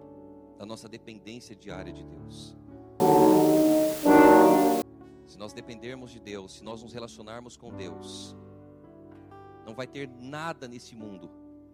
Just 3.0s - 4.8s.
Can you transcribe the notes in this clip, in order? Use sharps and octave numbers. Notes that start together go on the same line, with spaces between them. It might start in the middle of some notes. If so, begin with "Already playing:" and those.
Already playing: D#2 D3 F#3
D#4
D#2 D#3 F#3 D4
A#3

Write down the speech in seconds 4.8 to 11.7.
Se nós dependermos de Deus, se nós nos relacionarmos com Deus, não vai ter nada nesse mundo